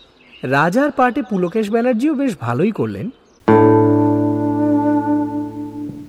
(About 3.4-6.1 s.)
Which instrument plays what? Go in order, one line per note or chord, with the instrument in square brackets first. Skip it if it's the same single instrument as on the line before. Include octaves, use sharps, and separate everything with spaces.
[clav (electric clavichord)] A2 [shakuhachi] D4